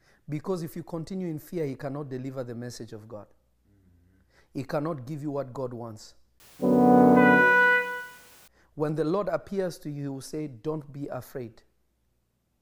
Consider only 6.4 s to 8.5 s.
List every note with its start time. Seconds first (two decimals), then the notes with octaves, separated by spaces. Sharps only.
6.62 F#2 D3 F#3 B3
7.14 B4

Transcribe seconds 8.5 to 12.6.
When the Lord appears to you, he will say, Don't be afraid.